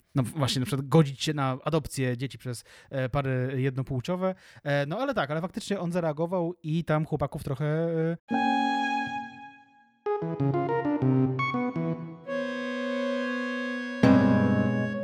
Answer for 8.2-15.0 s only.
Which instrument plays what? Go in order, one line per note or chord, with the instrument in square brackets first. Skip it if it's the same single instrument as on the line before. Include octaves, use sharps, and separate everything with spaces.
[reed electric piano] A#3 C#4 G5 [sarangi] G#5
[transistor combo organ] G#4
E3
C#3
F4
A#4
D4
C3
C#6
B3
E3
[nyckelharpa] B3 C5 [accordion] C#5
[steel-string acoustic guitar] G2 C4 [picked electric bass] B2 G#3